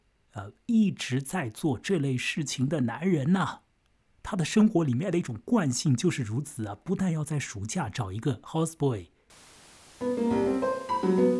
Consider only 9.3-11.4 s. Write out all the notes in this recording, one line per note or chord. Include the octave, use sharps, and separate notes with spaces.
B3
A#3
C2
C4
C5
B5
F#3
B3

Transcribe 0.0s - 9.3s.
呃一直在做这类事情的男人呐。他的生活里面的一种惯性就是如此啊，不但要在暑假找一个 houseboy，